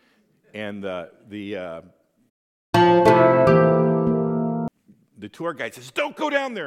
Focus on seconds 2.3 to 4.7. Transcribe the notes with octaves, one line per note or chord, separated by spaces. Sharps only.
F3
C3 A3 E4 A4 E5
E3 A#3 G4
A#3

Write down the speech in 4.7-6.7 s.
the tour guide says, Don't go down there.